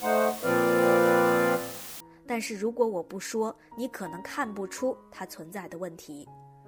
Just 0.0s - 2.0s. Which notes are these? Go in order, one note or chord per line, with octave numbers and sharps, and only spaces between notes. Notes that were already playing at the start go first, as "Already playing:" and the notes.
A3 D#4 C5 F#5
A#2 F3 C4 B4 D5 F5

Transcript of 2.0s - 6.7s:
但是如果我不说，你可能看不出它存在的问题。